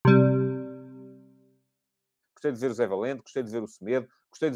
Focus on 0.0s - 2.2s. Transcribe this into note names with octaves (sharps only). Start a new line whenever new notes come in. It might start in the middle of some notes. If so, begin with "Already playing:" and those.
C3 G3